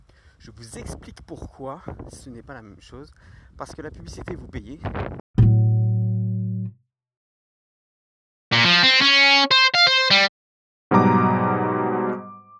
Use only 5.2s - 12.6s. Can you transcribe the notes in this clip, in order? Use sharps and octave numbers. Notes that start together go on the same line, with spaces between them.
A2 F#3
A#2
F3
C4
C#4
C5
F5
C5
G3
G#2 B2 F#3 G3 A#5 D6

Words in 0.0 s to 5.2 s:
Je vous explique pourquoi ce n'est pas la même chose. Parce que la publicité, vous payez